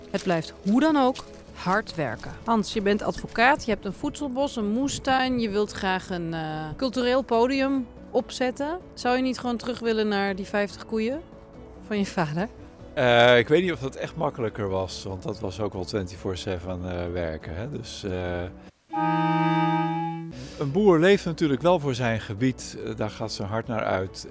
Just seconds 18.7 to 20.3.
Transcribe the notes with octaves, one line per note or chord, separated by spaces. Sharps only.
E3 D#4 E4 G#5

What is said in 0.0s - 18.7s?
Het blijft hoe dan ook hard werken. Hans, je bent advocaat, je hebt een voedselbos, een moestuin, je wilt graag een uh, cultureel podium opzetten. Zou je niet gewoon terug willen naar die 50 koeien van je vader? Uh, ik weet niet of dat echt makkelijker was, want dat was ook wel 24-7 uh, werken. Hè? Dus uh,